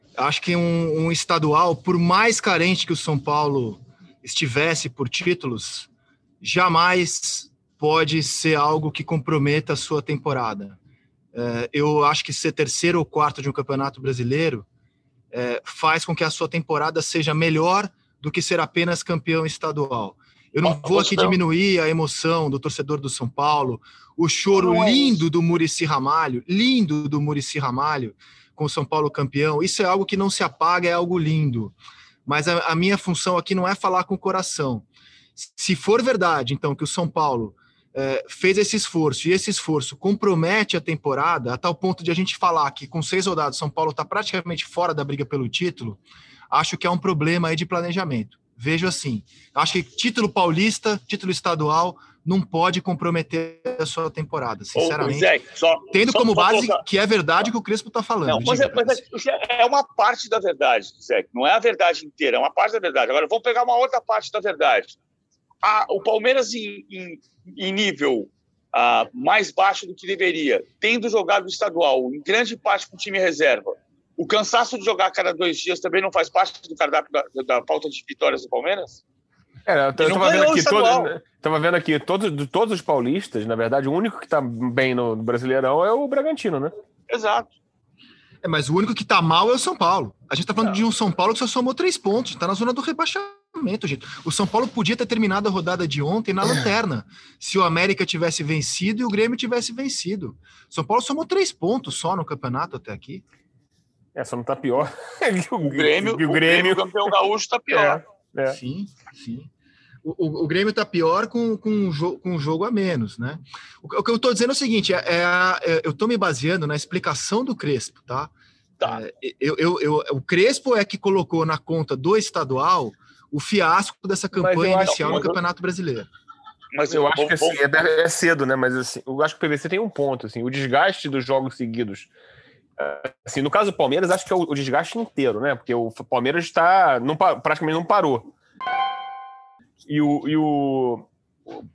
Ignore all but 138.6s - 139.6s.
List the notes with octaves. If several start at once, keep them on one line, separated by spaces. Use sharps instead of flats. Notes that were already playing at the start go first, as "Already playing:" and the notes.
C6
F#5
G5
C6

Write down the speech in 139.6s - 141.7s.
E o, e o.